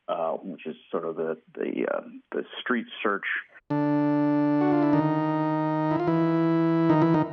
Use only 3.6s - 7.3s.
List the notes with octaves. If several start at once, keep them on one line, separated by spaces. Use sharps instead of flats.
D3 D4
F#4
F4
E4
D#3 D#4
E4
F4
E3 E4
D#3 D#4
E3 E4
D#3 D#4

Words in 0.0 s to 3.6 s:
which is sort of the the the street search.